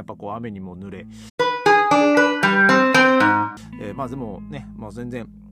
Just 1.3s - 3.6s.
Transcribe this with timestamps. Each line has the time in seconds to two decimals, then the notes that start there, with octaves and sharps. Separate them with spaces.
1.39 B4
1.66 G#4
1.91 D4
2.17 B4
2.43 G3
2.69 C4
2.94 C4
3.20 G#2